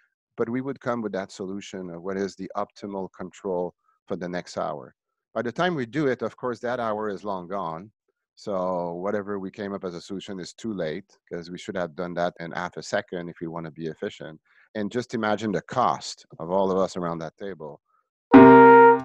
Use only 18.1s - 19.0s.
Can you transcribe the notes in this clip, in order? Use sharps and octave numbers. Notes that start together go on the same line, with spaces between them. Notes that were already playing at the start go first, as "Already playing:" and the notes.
C3 A#4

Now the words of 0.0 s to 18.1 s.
but we would come with that solution of what is the optimal control for the next hour. By the time we do it, of course, that hour is long gone. So whatever we came up as a solution is too late because we should have done that in half a second if we want to be efficient. And just imagine the cost of all of us around that table.